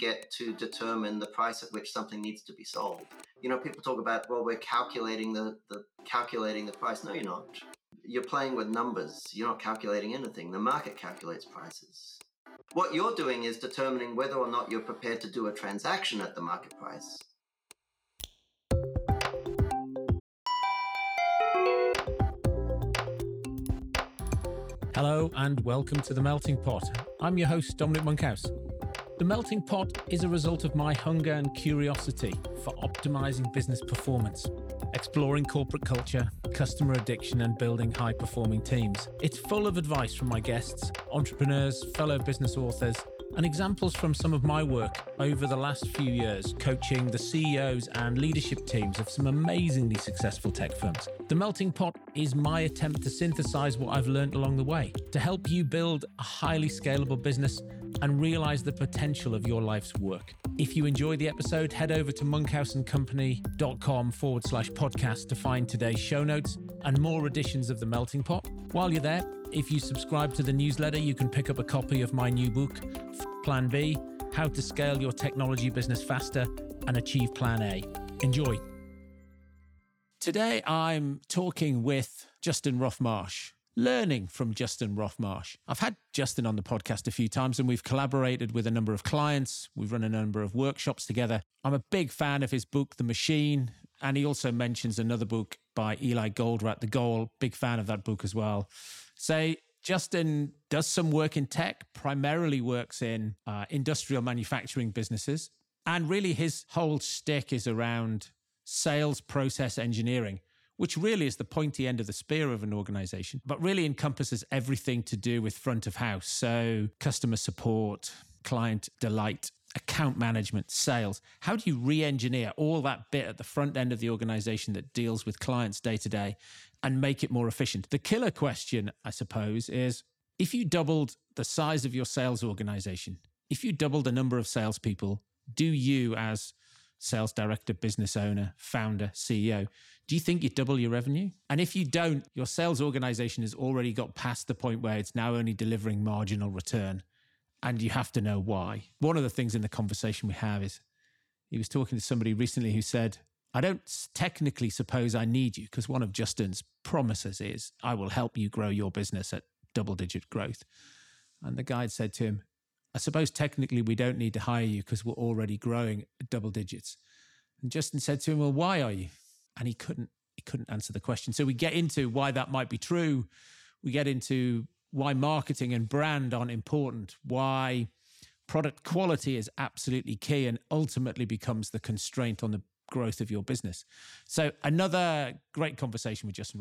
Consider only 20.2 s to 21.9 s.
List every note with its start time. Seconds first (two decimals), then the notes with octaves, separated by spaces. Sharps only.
20.46 B5
20.63 G5
20.95 G5
21.18 F5
21.40 A4
21.55 F#4
21.66 B4